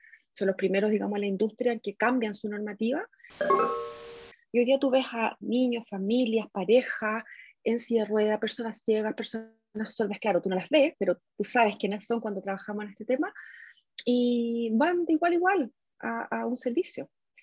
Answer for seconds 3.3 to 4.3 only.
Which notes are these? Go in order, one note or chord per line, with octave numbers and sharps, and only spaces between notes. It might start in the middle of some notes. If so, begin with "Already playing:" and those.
D5
G4
A#4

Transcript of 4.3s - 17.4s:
y hoy día tú ves a niños, familias, parejas, en silla de rueda, personas ciegas, personas sordas, claro, tú no las ves, pero tú sabes quiénes son cuando trabajamos en este tema, y van de igual a igual a, un servicio.